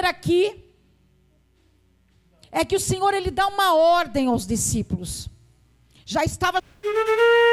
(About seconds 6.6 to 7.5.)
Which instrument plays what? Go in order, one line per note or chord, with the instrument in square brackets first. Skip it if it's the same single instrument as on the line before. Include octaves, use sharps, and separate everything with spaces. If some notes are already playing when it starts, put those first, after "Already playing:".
[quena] G#4
A4
A4
A#4